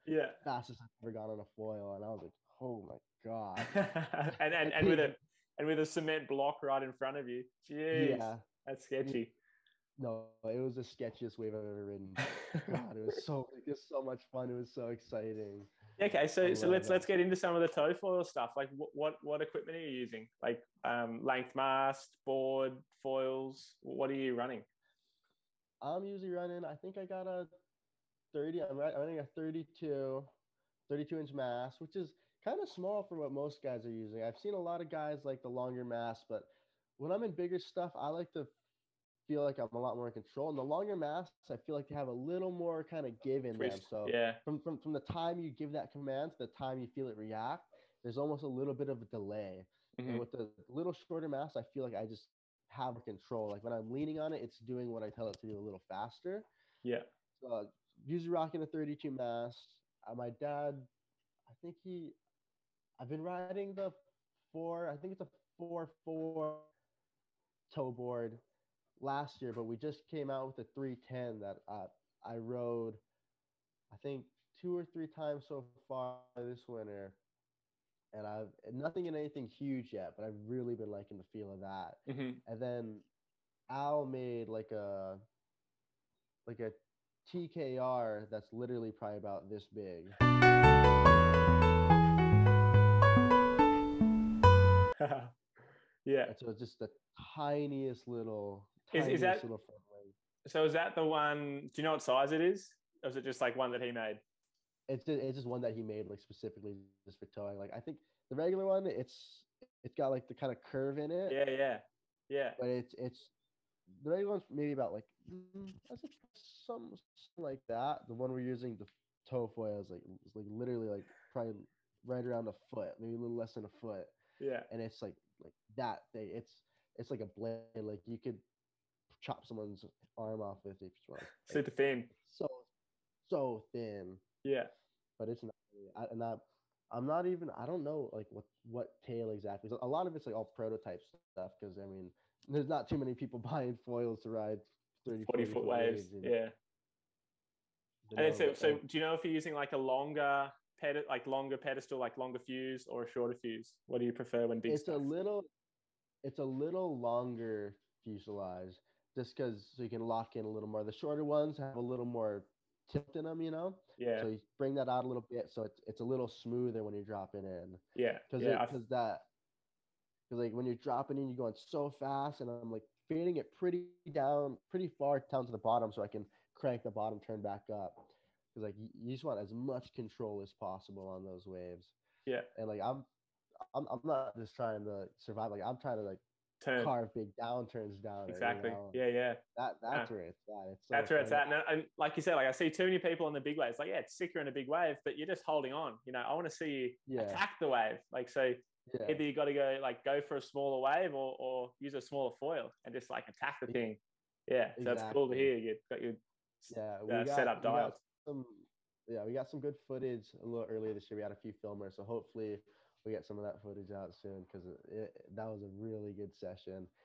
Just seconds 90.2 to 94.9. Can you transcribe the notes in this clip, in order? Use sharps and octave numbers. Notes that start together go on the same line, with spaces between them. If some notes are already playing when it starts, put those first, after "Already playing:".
B2 D4 D5
F#4 F#5
C#2 A4 A5
B4 B5
E2 C#5 C#6
B4 B5
E2
A4 A5
E3 G#4 G#5
F#4 F#5
G#2
B4 B5
G#2 B4 B5
C#5 C#6
B3
B4 B5
D4 A4 A5
A3
F#2 B4 B5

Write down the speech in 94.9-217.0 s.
yeah. And so it's just the tiniest little tiniest is, is that, little So is that the one? Do you know what size it is? Or is it just like one that he made? It's just, it's just one that he made like specifically just for towing. Like I think the regular one, it's it's got like the kind of curve in it. Yeah, yeah, yeah. But it's it's the regular one's maybe about like something like that. The one we're using, the tow foil is like it's like literally like probably right around a foot, maybe a little less than a foot. Yeah. And it's like like that thing. It's it's like a blade. Like you could chop someone's arm off with it if you want. Super thin. So so thin. Yeah. But it's not, I, and I, I'm not even, I don't know like what, what tail exactly. So a lot of it's like all prototype stuff. Cause I mean, there's not too many people buying foils to ride 30, 40, 40 foot waves. yeah. And so, so do you know if you're using like a longer ped, like longer pedestal, like longer fuse or a shorter fuse? What do you prefer when big It's stuff? a little, it's a little longer fuselage just because so you can lock in a little more. The shorter ones have a little more tilt in them, you know. Yeah. So you bring that out a little bit, so it's it's a little smoother when you're dropping in. Yeah. Because yeah, because that because like when you're dropping in, you're going so fast, and I'm like fading it pretty down, pretty far down to the bottom, so I can crank the bottom turn back up. Because like you, you just want as much control as possible on those waves. Yeah. And like I'm, I'm, I'm not just trying to survive. Like I'm trying to like turn. carve big downturns down. Exactly. you know? Yeah, yeah. That that's yeah. where it's at. It's so that's where it's at. And, and, like you said, like I see too many people on the big waves. Like, yeah, it's sick you're in a big wave, but you're just holding on. You know, I want to see you yeah. attack the wave. Like, so yeah. either you got to go like go for a smaller wave or or use a smaller foil and just like attack the thing. Yeah, so exactly. that's cool to hear. You got your yeah we uh, got, set up dials. Some, yeah, we got some good footage a little earlier this year. We had a few filmers, so hopefully we get some of that footage out soon because that was a really good session.